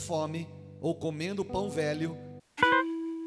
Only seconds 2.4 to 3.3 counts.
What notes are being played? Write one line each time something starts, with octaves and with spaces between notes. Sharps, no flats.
D4
E4 B4
C5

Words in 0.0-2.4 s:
fome ou comendo pão velho,